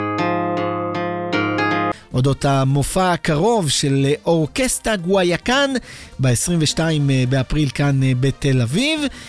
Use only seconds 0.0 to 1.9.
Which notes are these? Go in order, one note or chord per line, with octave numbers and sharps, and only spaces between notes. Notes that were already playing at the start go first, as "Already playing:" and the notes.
Already playing: G#2 G#4
F3
G#2
F3
G#2 A#4
G#4
F3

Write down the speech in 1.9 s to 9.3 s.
אודות המופע הקרוב של אורקסטה גואיאקן ב-22 באפריל כאן אה, בתל אביב.